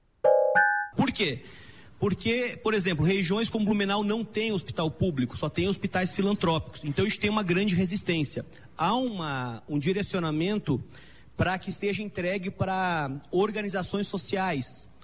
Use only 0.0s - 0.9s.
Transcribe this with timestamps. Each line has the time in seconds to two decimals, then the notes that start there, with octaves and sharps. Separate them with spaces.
0.24 B4 C5 D5 D#5 G#5
0.55 G#5 F#6 G6 A6